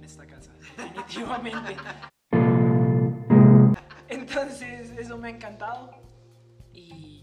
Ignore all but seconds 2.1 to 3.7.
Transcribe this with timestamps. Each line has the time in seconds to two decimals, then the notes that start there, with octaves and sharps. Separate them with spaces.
2.33 C2 A#2 F3 F4 A4
3.30 A2 C3 F3 G#3 A#3